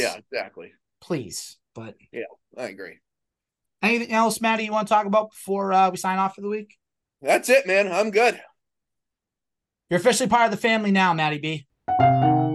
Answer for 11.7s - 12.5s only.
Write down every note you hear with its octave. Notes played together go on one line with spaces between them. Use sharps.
F#5
C3 F5
D#3 F#5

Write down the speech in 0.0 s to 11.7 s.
Yeah, exactly. please. But yeah, I agree. Anything else, Matty, you want to talk about before uh, we sign off for the week? That's it, man. I'm good. You're officially part of the family now, Matty B.